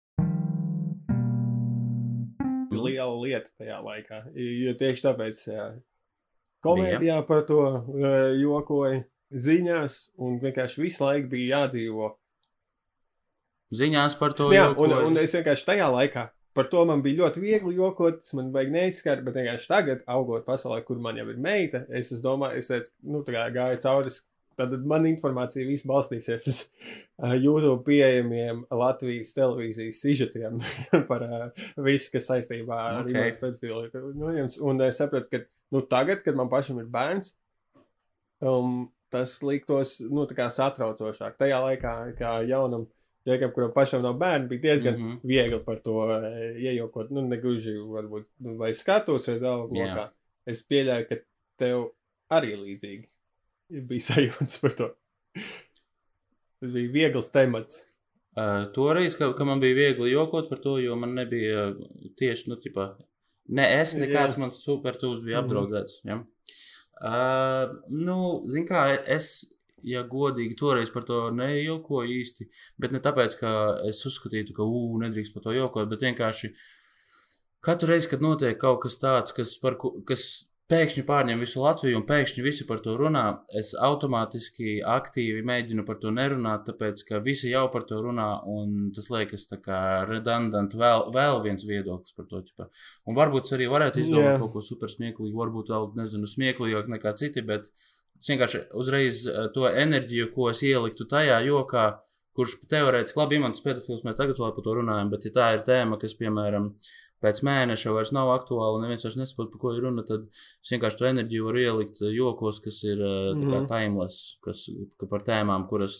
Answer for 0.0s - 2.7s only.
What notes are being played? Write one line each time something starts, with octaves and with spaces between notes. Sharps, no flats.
D#3 F3 G3
B2 G3 A#3
C4 C#4